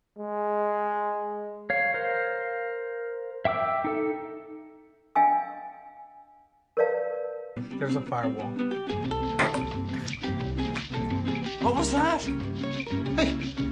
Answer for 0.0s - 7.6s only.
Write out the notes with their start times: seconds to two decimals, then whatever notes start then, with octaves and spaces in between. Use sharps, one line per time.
0.18 G#3
1.70 C#5 F5
1.94 A#4 C5 F5
3.45 E5 G5 D6 E6
3.84 D#4 A4
5.15 D4 D#5 F5 G5 G#5 E6
6.77 A#4 B4 C#5 D5 F5 A5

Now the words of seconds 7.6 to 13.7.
There's a firewall. What was that? Hey,